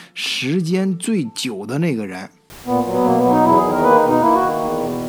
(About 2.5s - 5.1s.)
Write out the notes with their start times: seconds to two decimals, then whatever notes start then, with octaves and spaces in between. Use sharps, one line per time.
2.66 A#2 B3
2.86 F#3
2.93 B3
3.05 B2 A#3
3.18 B3
3.24 F#3
3.31 D#4
3.45 E2 E4
3.57 G#4
3.64 D#3
3.71 A#4
3.83 A#3 B4
3.95 D#4
4.03 B2
4.09 D#4
4.21 A#3 E4
4.35 F#4
4.41 D#3
4.61 E2
4.80 B2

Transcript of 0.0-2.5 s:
时间最久的那个人。